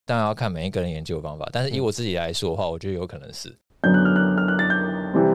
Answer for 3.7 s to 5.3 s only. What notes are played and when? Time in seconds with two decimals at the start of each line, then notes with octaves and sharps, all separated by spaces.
3.84 F#2 D3 F#3 B3 G6
3.94 F#6
4.05 F6
4.16 F#6
4.38 F6
4.48 F#6
4.59 A6
4.70 G6
5.13 C3 E3 G3 C4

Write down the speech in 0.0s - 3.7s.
当然要看每一个人研究的方法，但是以我自己来说的话，我觉得有可能是